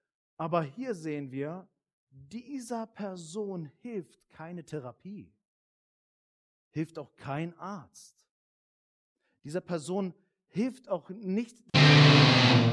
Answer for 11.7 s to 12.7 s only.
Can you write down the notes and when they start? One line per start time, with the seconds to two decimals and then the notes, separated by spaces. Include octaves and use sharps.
11.75 B2 D3 C4
12.44 A#2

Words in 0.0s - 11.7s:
Aber hier sehen wir, dieser Person hilft keine Therapie, hilft auch kein Arzt. Dieser Person hilft auch nicht